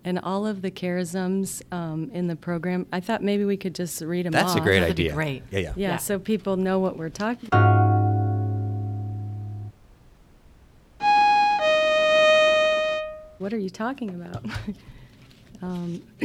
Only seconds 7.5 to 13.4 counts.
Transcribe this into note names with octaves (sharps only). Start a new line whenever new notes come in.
G#2 C#4 F4 F#4 F6
G#5
D#5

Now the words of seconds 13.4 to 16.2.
What are you talking about? um,